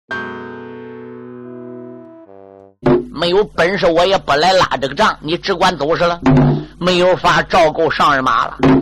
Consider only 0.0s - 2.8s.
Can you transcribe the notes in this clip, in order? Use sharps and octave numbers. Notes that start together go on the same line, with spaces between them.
F#2 B2 G#3 A4 C#6 G6
E4
G2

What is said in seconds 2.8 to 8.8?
没有本事，我也不来拉这个仗，你只管走是了。没有法，赵构上人马了，